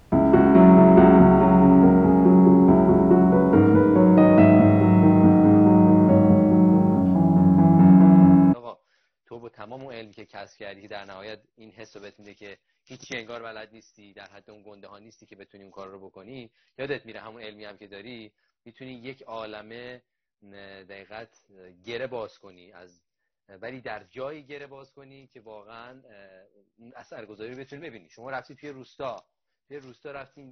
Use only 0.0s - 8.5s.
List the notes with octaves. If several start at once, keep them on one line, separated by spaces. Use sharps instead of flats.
C#2 E4
C#2 F#4
F#3 E4
C#3 E4
C#2 F#4
C#2
F#3
C#3
C#2 A#4
C#2 G#4
F#3 F#4
C#3 F#4
C#2 E4
C#2 F#4
F#3 F#4
C#3 B4
G#2 A#4
G#2 B4
F#3 C#5
D#3 D#5
G#2 E5
G#2
F#3
D#3
G#2
G#2
F#3
D#3
G#2 C#5
G#2
F#3
D#3
F#2
E3
F#2
E3
F#2
E3
F#2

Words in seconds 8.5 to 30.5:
آقا تو با تمام اون علمی که کسب کردی در نهایت این حس رو بهت میده که هیچی انگار بلد نیستی در حد اون گنده ها نیستی که بتونی اون کار رو بکنی یادت میره همون علمی هم که داری می‌تونی یک عالمه دقیقت گره باز کنی از ولی در جایی گره باز کنی که واقعا اثرگذاری بتونی ببینی. شما رفتی توی روستا توی روستا رفتین